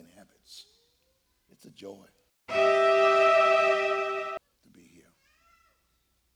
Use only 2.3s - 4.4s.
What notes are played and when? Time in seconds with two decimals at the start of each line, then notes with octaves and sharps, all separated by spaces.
2.50 G4 D#5 E5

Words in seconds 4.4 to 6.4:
to be here.